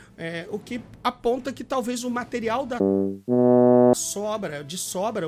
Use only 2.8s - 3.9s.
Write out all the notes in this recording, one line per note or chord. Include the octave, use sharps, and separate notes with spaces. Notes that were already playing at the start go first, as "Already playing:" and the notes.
Already playing: G2
B2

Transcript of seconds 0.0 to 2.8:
É, o que aponta que talvez o material da